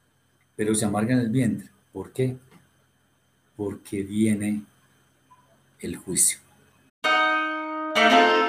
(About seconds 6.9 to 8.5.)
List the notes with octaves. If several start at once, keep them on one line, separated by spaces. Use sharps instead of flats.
D#4 D#5 F#5
A3 D#4 D5 F5
C4 D#4 F4 A4